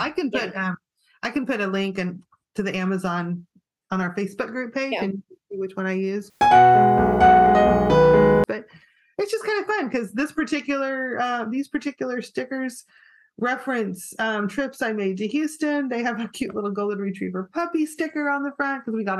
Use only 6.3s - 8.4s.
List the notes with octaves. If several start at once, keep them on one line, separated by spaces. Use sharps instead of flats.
G#5
B2 F#5
G#3
B1
B1 F#5
G#3
D#5
B1
D#3 B4
G#3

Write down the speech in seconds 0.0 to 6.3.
I can put um I can put a link and to the Amazon on our Facebook group page Yeah. and see which one I use.